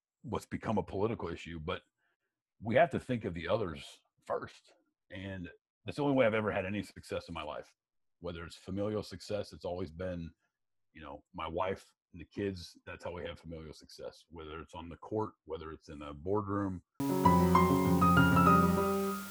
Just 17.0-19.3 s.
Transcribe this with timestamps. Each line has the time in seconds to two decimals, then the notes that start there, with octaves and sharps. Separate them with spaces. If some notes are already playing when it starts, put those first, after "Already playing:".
Already playing: C#3
17.09 F#3
17.24 F2 B5
17.40 F#3
17.55 F#3 C6
17.70 C#3
17.85 F2
18.01 F2 D#6
18.16 C#3 F6
18.31 F2
18.36 E6
18.46 G3 D#6
18.62 G3
18.77 G3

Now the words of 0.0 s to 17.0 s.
what's become a political issue, but we have to think of the others first. And that's the only way I've ever had any success in my life. Whether it's familial success, it's always been, you know, my wife and the kids. That's how we have familial success. Whether it's on the court, whether it's in a boardroom,